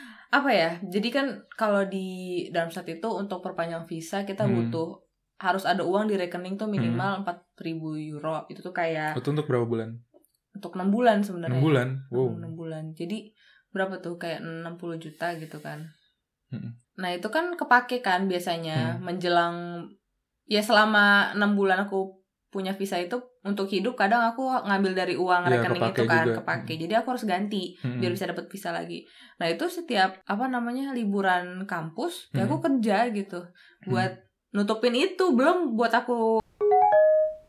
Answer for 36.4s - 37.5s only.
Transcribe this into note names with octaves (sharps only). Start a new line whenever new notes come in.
G#4
F#5
G#5
D#5